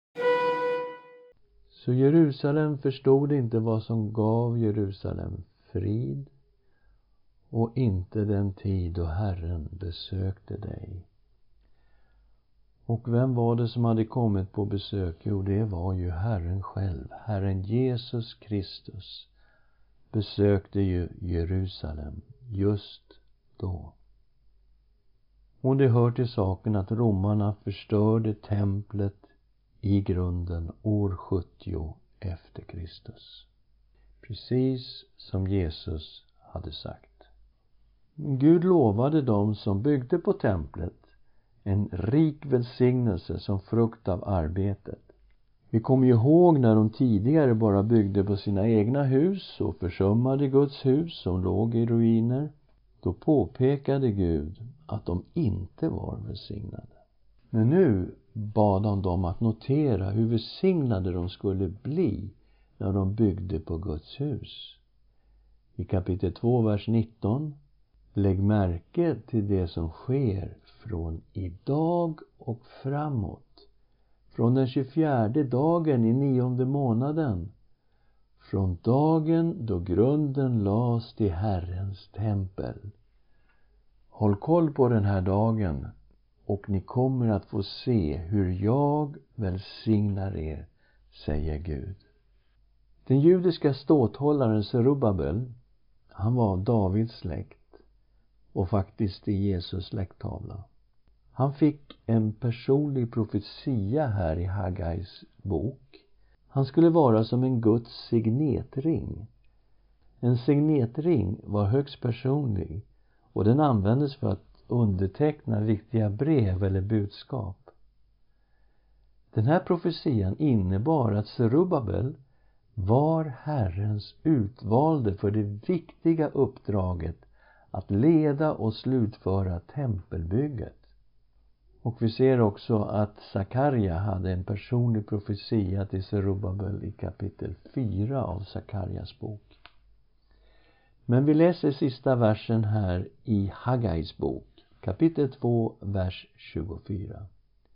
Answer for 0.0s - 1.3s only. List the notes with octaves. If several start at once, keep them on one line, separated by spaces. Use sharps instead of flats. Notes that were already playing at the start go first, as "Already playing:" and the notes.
B4